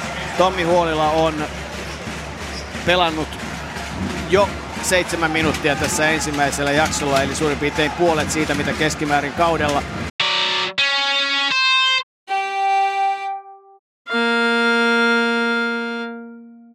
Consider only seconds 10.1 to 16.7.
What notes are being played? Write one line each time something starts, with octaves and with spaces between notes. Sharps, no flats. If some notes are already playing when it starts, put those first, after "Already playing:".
F#3 D5
C#4
C5
G4 G5
A#3 F5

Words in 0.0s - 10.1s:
Tommi Huolila on pelannut jo seitsemän minuuttia tässä ensimmäisellä jaksolla, eli suurin piirtein puolet siitä, mitä keskimäärin kaudella.